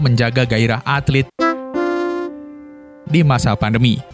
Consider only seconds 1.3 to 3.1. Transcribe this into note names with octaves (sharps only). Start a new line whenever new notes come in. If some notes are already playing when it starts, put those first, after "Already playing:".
C4 E4
D4 F4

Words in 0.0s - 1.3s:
menjaga gairah atlet